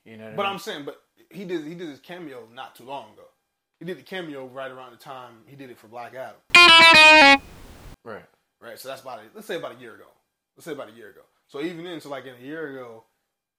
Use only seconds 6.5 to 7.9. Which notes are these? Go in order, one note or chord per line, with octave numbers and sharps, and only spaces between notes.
F4
E4
E4
D#4
C#4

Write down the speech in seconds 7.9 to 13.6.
right. Right, so that's about it. Let's say about a year ago. Let's say about a year ago. So even then, so like in a year ago,